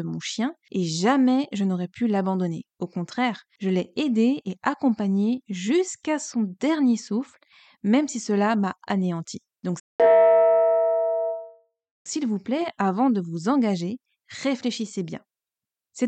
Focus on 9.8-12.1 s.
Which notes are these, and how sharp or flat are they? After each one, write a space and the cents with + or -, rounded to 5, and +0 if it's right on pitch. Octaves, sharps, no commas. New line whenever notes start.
A#4 +5 E5 +0